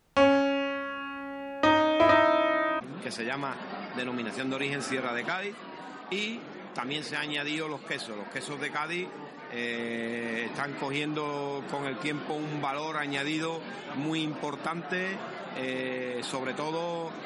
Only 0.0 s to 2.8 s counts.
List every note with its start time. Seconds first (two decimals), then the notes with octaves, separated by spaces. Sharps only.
0.17 C#4
1.63 D#4
2.00 E4
2.09 D#4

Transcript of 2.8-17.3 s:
que se llama denominación de origen Sierra de Cádiz y también se han añadido los quesos, los quesos de Cádiz eh, están cogiendo con el tiempo un valor añadido muy importante, eh, sobre todo